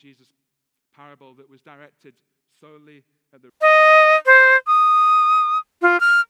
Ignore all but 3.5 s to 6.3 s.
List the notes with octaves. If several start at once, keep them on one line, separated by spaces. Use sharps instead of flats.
D#5
C5
D#6
F4
F6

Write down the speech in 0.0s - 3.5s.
Jesus' parable that was directed solely at the